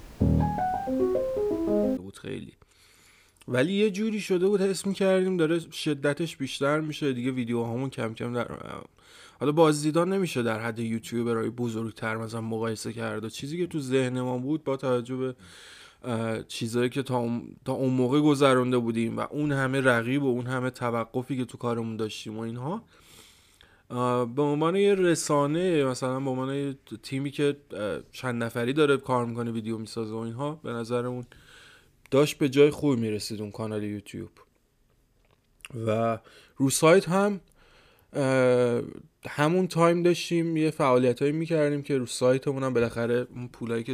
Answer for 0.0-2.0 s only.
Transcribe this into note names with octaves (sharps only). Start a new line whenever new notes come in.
D#1
G#5
F#5
G5
C4
F#4
C5
G#4
E4
G#3
C4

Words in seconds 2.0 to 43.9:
بود خیلی. ولی یه جوری شده بود حس کردیم داره شدتش بیشتر میشه دیگه ویدیوهامون کم کم در حالا بازدید الان نمیشه در حد یوتیوبرهای بزرگتر مثلا مقایسه کرد و چیزی که تو ذهن ما بود با توجه به چیزایی که تا, تا اون موقع گذرانده بودیم و اون همه رقیب و اون همه توقفی که تو کارمون داشتیم و اینها به عنوان یه رسانه مثلا به عنوان تیمی که چند نفری داره کار می‌کنه ویدیو می‌سازه و اینها به نظرمون داشت به جای خوبی می‌رسید اون کانال یوتیوب. و رو سایت هم همون تایم داشتیم یه فعالیت هایی می‌کردیم که رو سایتمون هم بالاخره اون پولایی که